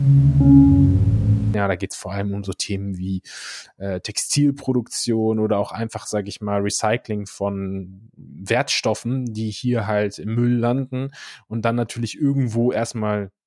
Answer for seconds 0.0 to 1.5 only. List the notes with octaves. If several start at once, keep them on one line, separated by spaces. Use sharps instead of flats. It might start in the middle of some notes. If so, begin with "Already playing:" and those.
Already playing: C#3
D2
C#3 C#4
F#2
A1
G#2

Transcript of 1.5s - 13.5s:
Ja, da geht es vor allem um so Themen wie äh, Textilproduktion oder auch einfach, sage ich mal, Recycling von Wertstoffen, die hier halt im Müll landen und dann natürlich irgendwo erstmal